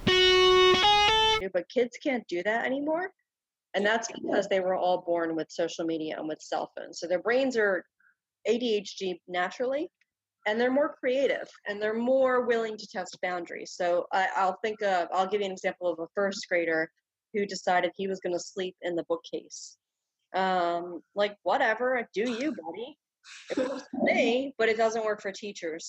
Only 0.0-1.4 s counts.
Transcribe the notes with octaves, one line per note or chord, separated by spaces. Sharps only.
F#4
F#4
G#4
A4